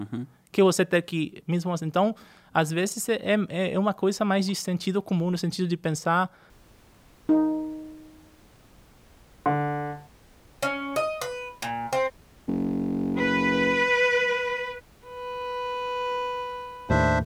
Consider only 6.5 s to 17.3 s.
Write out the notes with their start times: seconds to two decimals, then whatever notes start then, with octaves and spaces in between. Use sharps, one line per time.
7.29 D#4
9.46 D3
10.63 C#4
10.96 D#5
11.21 B4
11.62 A#2
11.93 C4
12.48 F#1
13.18 B4
15.08 B4
16.90 D#2 A2 D4 C5 E5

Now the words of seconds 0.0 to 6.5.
Uhum. que você ter que mesmo assim, então às vezes é, é é uma coisa mais de sentido comum no sentido de pensar